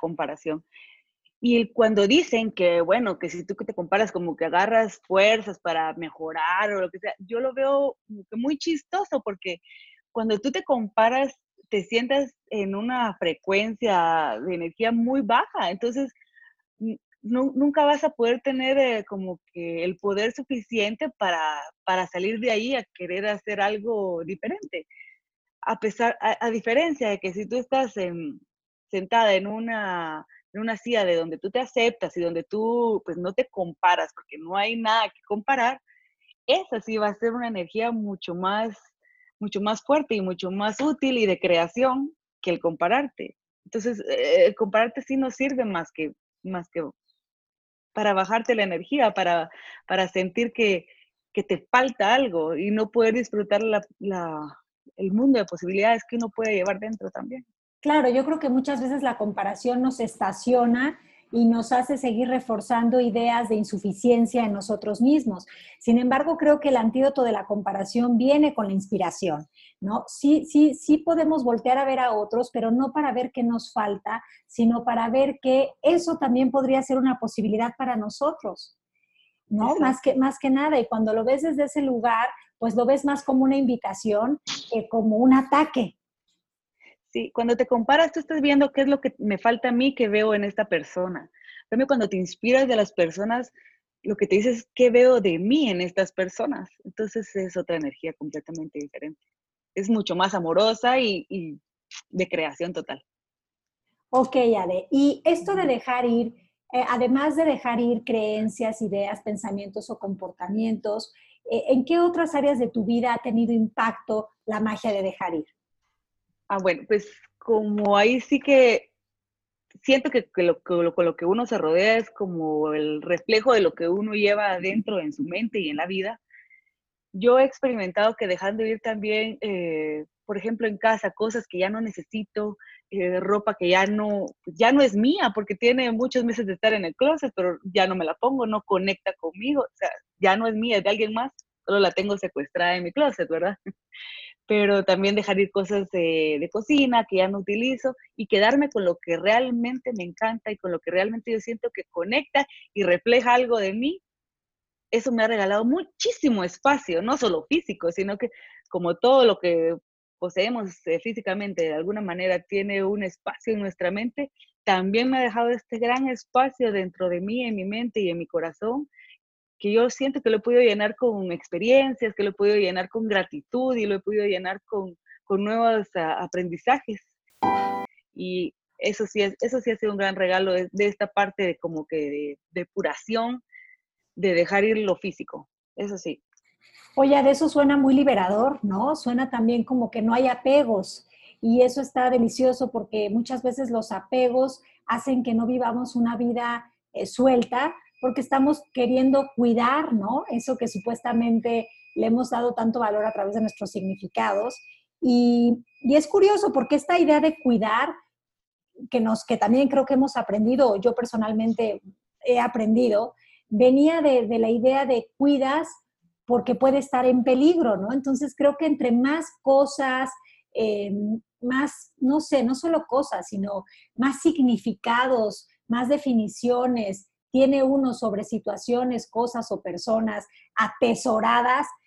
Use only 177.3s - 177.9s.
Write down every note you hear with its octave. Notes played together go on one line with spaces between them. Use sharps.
A2 G3 B3 G5 B5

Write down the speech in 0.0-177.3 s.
comparación. Y cuando dicen que, bueno, que si tú que te comparas como que agarras fuerzas para mejorar o lo que sea, yo lo veo muy chistoso porque cuando tú te comparas, te sientas en una frecuencia de energía muy baja. Entonces, nunca vas a poder tener eh, como que el poder suficiente para, para, salir de ahí a querer hacer algo diferente. A pesar, a, diferencia de que si tú estás sentada en una, en una silla de donde tú te aceptas y donde tú pues no te comparas porque no hay nada que comparar, esa sí va a ser una energía mucho más, mucho más fuerte y mucho más útil y de creación que el compararte. Entonces, eh, compararte sí no sirve más que, más que para bajarte la energía, para, para sentir que, te falta algo y no poder disfrutar el mundo de posibilidades que uno puede llevar dentro también. Claro, yo creo que muchas veces la comparación nos estaciona y nos hace seguir reforzando ideas de insuficiencia en nosotros mismos. Sin embargo, creo que el antídoto de la comparación viene con la inspiración, ¿no? Sí, sí, sí podemos voltear a ver a otros, pero no para ver qué nos falta, sino para ver que eso también podría ser una posibilidad para nosotros, ¿no? Más que, más que nada, y cuando lo ves desde ese lugar, pues lo ves más como una invitación que como un ataque, Sí, cuando te comparas, tú estás viendo qué es lo que me falta a mí que veo en esta persona. También cuando te inspiras de las personas, lo que te dices es qué veo de mí en estas personas. Entonces es otra energía completamente diferente. Es mucho más amorosa y, de creación total. Ok, Ale. Y esto de dejar ir, eh, además de dejar ir creencias, ideas, pensamientos o comportamientos, eh, ¿en qué otras áreas de tu vida ha tenido impacto la magia de dejar ir? Ah, bueno, pues como ahí sí que siento que, lo, con lo que uno se rodea es como el reflejo de lo que uno lleva adentro en su mente y en la vida. Yo he experimentado que dejando ir también, eh, por ejemplo, en casa, cosas que ya no necesito, eh, ropa que ya no, ya no es mía, porque tiene muchos meses de estar en el closet, pero ya no me la pongo, no conecta conmigo, o sea, ya no es mía, es de alguien más, solo la tengo secuestrada en mi closet, ¿verdad? Pero también dejar ir cosas de, cocina que ya no utilizo y quedarme con lo que realmente me encanta y con lo que realmente yo siento que conecta y refleja algo de mí, eso me ha regalado muchísimo espacio, no solo físico, sino que como todo lo que poseemos eh, físicamente de alguna manera tiene un espacio en nuestra mente, también me ha dejado este gran espacio dentro de mí, en mi mente y en mi corazón, que yo siento que lo he podido llenar con experiencias, que lo he podido llenar con gratitud y lo he podido llenar con, con nuevos ah, aprendizajes.